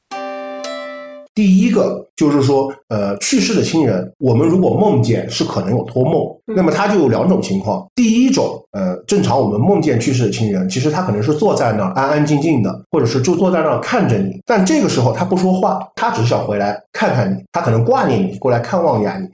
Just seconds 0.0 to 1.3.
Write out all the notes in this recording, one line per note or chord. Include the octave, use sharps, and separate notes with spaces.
C4 G4 D5
E5